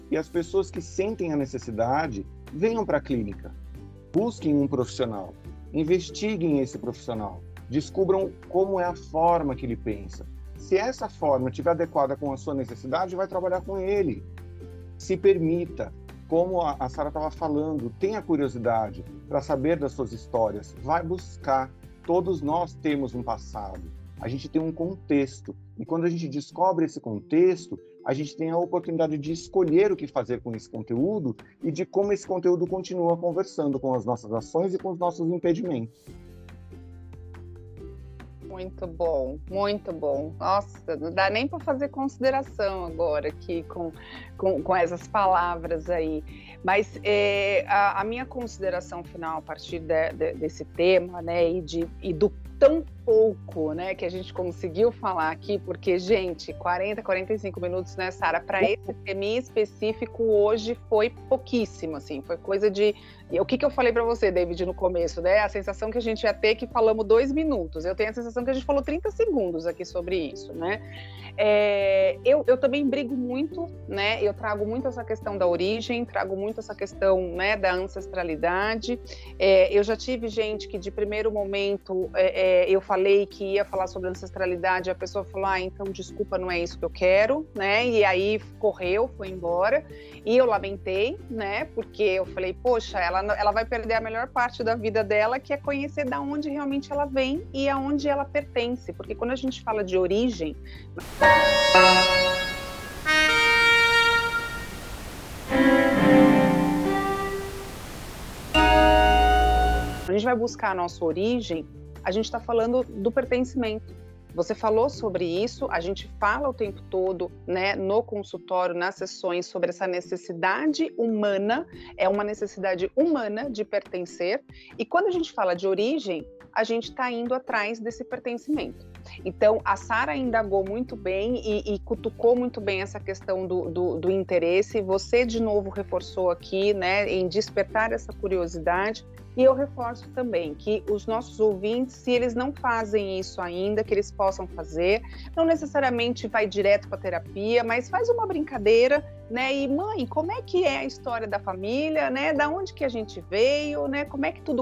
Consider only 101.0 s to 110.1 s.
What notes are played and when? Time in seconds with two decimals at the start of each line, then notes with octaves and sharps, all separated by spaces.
101.21 C#5 D5 A#5 A#6
101.74 F#3 E6
103.07 D#4
103.29 A#4
105.48 C4 C#4 E4
105.93 D3 F3 G3 G#3 C4
106.85 G4
108.54 A#1 G#3 D#4 F#5 F7